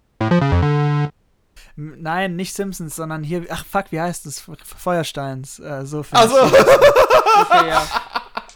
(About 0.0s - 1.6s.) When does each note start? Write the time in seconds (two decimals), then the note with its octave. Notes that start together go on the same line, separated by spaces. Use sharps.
0.21 A2
0.31 F3
0.42 C#3
0.52 F2
0.62 D3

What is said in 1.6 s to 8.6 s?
Nein, nicht Simpsons, sondern hier, ach fuck, wie heißt das? F- Feuersteins, äh, so viel. Also, Okay, ja.